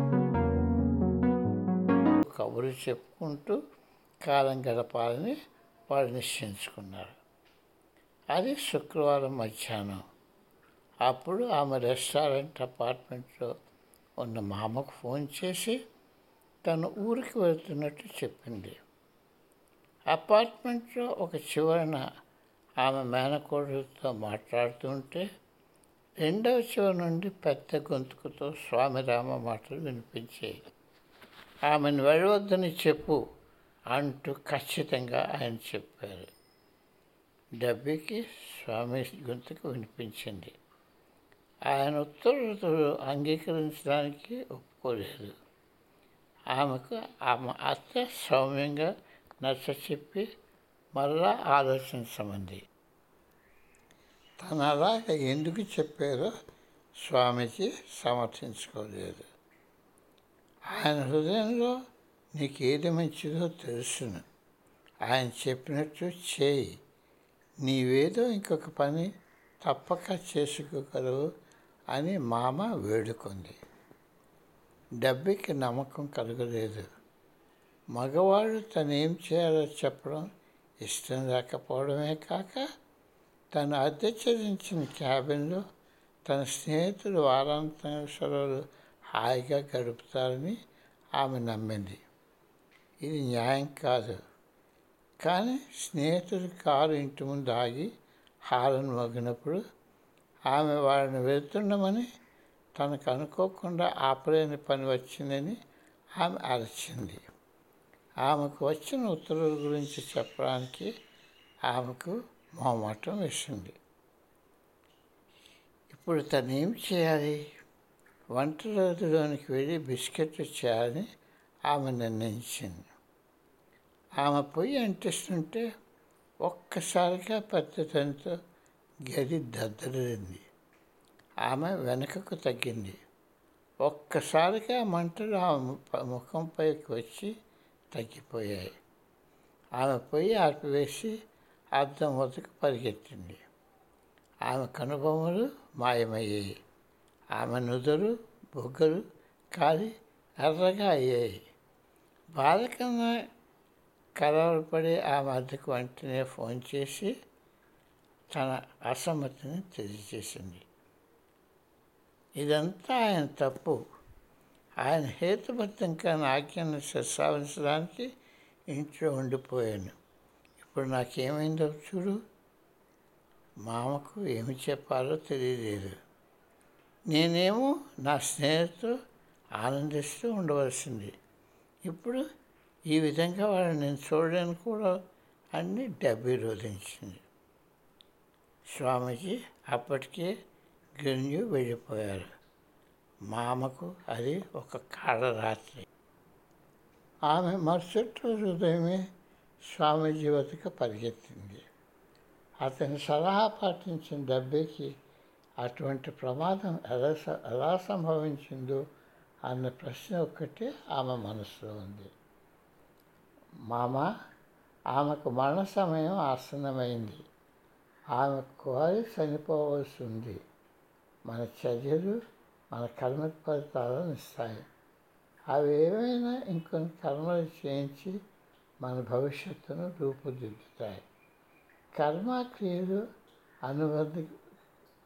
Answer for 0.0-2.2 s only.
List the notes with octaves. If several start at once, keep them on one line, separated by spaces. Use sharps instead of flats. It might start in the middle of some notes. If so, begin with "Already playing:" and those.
Already playing: C#3 A#3 C#4
F#3 B3
E2 A#3
E2
C#3
F#3
F#3 B3
G#2
F#3
G#2 A#3 C#4
B3 D#4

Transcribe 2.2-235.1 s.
కబుర్లు చెప్పుకుంటూ కాలం గడపాలని వారు నిశ్చయించుకున్నారు. అది శుక్రవారం మధ్యాహ్నం. అప్పుడు ఆమె రెస్టారెంట్ అపార్ట్మెంట్లో ఉన్న మామకు ఫోన్ చేసి తను ఊరికి వెళ్తున్నట్టు చెప్పింది. అపార్ట్మెంట్లో ఒక చివరన ఆమె మేనకోడలతో మాట్లాడుతుంటే రెండవ చివరి నుండి పెద్ద గొంతుకుతో స్వామిరామ మాటలు వినిపించాయి. ఆమెను వెళ్ళవద్దని చెప్పు అంటూ ఖచ్చితంగా ఆయన చెప్పారు. డబ్బీకి స్వామి గొంతుకు వినిపించింది. ఆయన ఉత్తర్వులు అంగీకరించడానికి ఒప్పుకోలేదు. ఆమెకు ఆమె అత్త సౌమ్యంగా నచ్చ చెప్పి మళ్ళా ఆలోచించమంది తన అలాగ ఎందుకు చెప్పారో స్వామిజీ సమర్థించుకోలేదు. ఆయన హృదయంలో నీకు ఏది మంచిదో తెలుసును. ఆయన చెప్పినట్టు చేయి. నీవేదో ఇంకొక పని తప్పక చేసుకోగలవు అని మామ వేడుకుంది. డబ్బికి నమ్మకం కలగలేదు. మగవాడు తనేం చేయాలో చెప్పడం ఇష్టం లేకపోవడమే కాక తను అద్దె చెల్లించిన క్యాబిన్లో తన స్నేహితులు వారాంతం సెలవులు హాయిగా గడుపుతారని ఆమె నమ్మింది. ఇది న్యాయం కాదు. కానీ స్నేహితుడి కారు ఇంటి ముందు ఆగి హారన్ మోగినప్పుడు ఆమె వారిని వెళ్తుండమని తనకు అనుకోకుండా ఆపలేని పని వచ్చిందని ఆమె అరచింది. ఆమెకు వచ్చిన ఉత్తర్వుల గురించి చెప్పడానికి ఆమెకు మొహమాటం వేసింది. ఇప్పుడు తను ఏం చేయాలి? వంటగదిలోనికి వెళ్ళి బిస్కెట్లు చేయాలని ఆమె నిర్ణయించింది. ఆమె పొయ్యి అంటిస్తుంటే ఒక్కసారిగా పెద్దతనితో గది దద్దరింది ఆమె వెనుకకు తగ్గింది. ఒక్కసారిగా మంటలు ఆమె ముఖంపైకి వచ్చి తగ్గిపోయాయి. ఆమె పొయ్యి ఆపివేసి అద్దం వద్దకు పరిగెత్తింది. ఆమె కనుబొమ్మలు మాయమయ్యాయి. ఆమె నుదురు బొగ్గలు కాలి ఎర్రగా అయ్యాయి. బాధ కన్నా కలవరపడి ఆమె అద్దెకు వెంటనే ఫోన్ చేసి తన అసమ్మతిని తెలియజేసింది. ఇదంతా ఆయన తప్పు. ఆయన హేతుబద్ధంగా ఆజ్ఞను ప్రస్తావించడానికి ఇంట్లో ఉండిపోయాను. ఇప్పుడు నాకేమైందో చూడు. మామకు ఏమి చెప్పాలో తెలియలేదు. నేనేమో నా స్నేహితుతో ఆనందిస్తూ ఉండవలసింది. ఇప్పుడు ఈ విధంగా వాళ్ళని నేను చూడడానికి కూడా అన్ని డబ్బి రోధించింది. స్వామీజీ అప్పటికే గిరిజు వెళ్ళిపోయారు. మామకు అది ఒక కాడరాత్రి ఆమె మరుసటి రోజు ఉదయమే స్వామీజీ వద్దకు పరిగెత్తింది. అతని సలహా పాటించిన డబ్బేకి అటువంటి ప్రమాదం ఎలా ఎలా సంభవించిందో అన్న ప్రశ్న ఒక్కటే ఆమె మనసులో ఉంది. మామ ఆమెకు మరణ సమయం ఆసన్నమైంది. ఆమె కోరి చనిపోవలసి ఉంది. మన చర్యలు మన కర్మ ఫలితాలను ఇస్తాయి. అవి ఏమైనా ఇంకొన్ని కర్మలు చేయించి మన భవిష్యత్తును రూపుదిద్దుతాయి. కర్మక్రియలు అనుబంధ